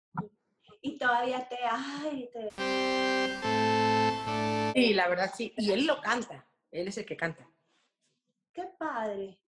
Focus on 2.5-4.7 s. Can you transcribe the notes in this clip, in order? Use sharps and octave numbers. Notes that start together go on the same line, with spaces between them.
G3 C4 G4 C5
A2 A3 C4 A4
A2 A3 D4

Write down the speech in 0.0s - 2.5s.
Y todavía te, ay, te...